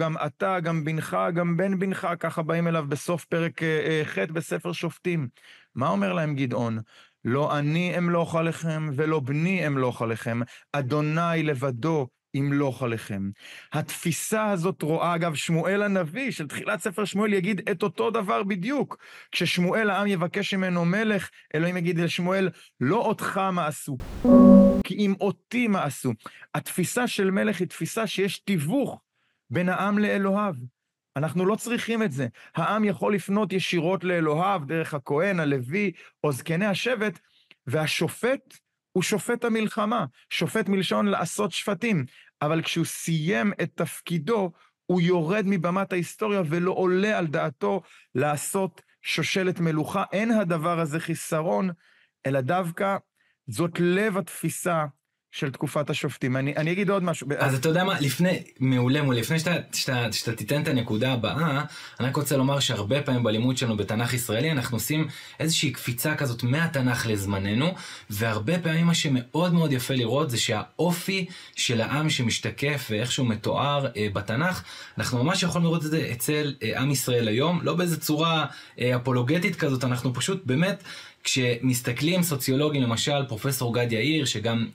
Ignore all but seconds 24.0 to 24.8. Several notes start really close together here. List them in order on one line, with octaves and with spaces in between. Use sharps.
B3 C#5 G3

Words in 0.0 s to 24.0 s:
גם אתה, גם בנך, גם בן בנך, ככה באים אליו בסוף פרק אה, אה, ח' בספר שופטים. מה אומר להם גדעון? לא אני אמלוך עליכם, ולא בני אמלוך עליכם, אדוני לבדו ימלוך עליכם. התפיסה הזאת רואה, אגב, שמואל הנביא של תחילת ספר שמואל יגיד את אותו דבר בדיוק. כששמואל העם יבקש ממנו מלך, אלוהים יגיד לשמואל, לא אותך מעשו,